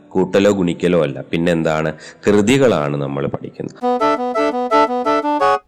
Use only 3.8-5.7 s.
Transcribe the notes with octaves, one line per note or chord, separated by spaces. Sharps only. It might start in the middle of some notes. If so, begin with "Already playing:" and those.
B3
D4 A4 E5
B3
D4 A4 E5
B3
D4 A4 E5
B3
D4 A4 E5
D4
G#4 C#5 F#5